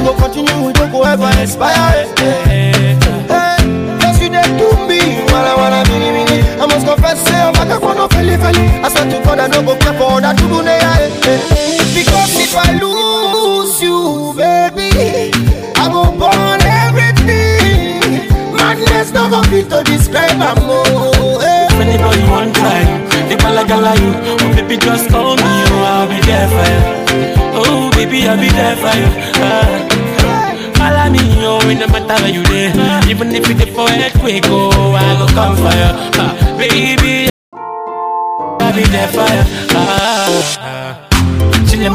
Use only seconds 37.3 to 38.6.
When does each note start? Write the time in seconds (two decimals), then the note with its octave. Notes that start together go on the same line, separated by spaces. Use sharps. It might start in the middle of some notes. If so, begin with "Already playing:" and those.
37.53 F4 A4 A#4
37.86 F4 A5 C6
38.38 G2 D#3 B4 C#6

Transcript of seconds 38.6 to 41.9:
I'll be there for you. Uh, chillin'